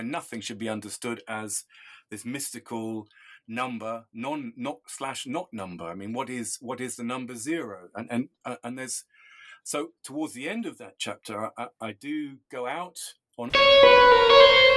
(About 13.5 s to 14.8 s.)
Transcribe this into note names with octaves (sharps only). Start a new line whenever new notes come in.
C#5
B4
A#4
C#5
C5